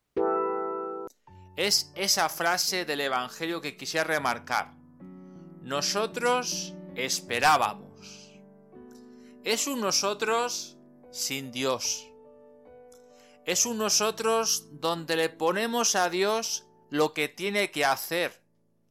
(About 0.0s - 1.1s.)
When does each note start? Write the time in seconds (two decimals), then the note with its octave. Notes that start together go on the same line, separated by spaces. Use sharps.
0.17 E4 G4 A4 B4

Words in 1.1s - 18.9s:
Es esa frase del Evangelio que quisiera remarcar. Nosotros esperábamos. Es un nosotros sin Dios. Es un nosotros donde le ponemos a Dios lo que tiene que hacer.